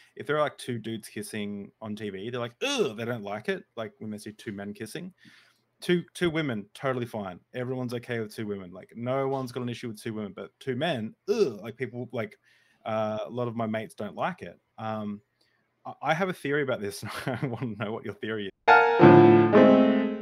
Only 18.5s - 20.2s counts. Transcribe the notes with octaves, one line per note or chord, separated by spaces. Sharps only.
A#4 F5 F#5 G#5 A5
A2 D3 F3
G#3 A3 C4